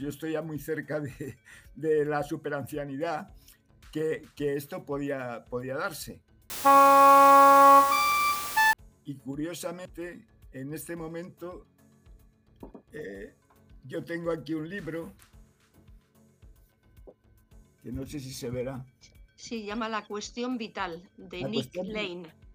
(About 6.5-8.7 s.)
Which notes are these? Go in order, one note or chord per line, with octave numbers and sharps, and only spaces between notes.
C#4
D6
A5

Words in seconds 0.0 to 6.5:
yo estoy ya muy cerca de, la superancianidad, que, que, esto podía, podía darse.